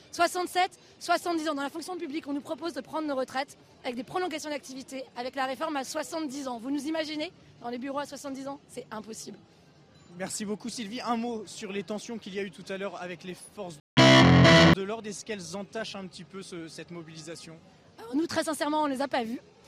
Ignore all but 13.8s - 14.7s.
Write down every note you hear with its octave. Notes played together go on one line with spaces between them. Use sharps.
C3 E4
F2
E3 E4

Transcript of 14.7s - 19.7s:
de l'ordre. Est-ce qu'elles entachent un petit peu cette mobilisation? Nous, très sincèrement, on ne les a pas vues.